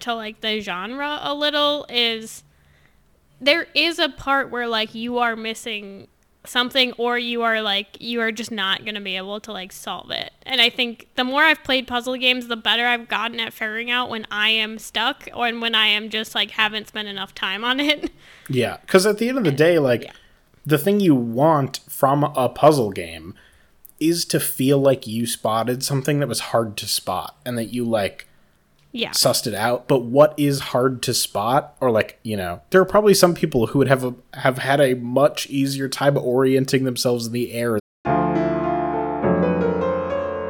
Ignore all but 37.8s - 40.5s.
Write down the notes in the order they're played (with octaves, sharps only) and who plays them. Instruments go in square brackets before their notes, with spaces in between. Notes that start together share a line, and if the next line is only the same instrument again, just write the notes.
[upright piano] D2 D3 F3 [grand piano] F4
[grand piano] E4
F4
A4
[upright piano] F2 D3 F#3 A3 [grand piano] C#5
[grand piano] B4
A#4
C5
C#5